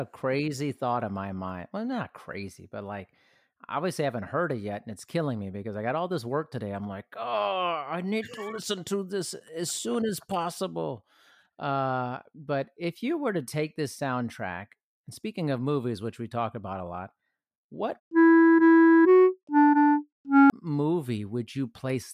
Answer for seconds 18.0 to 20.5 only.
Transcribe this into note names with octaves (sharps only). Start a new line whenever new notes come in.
E4
E4
F#4
D4
D4
C#4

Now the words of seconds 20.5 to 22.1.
movie would you place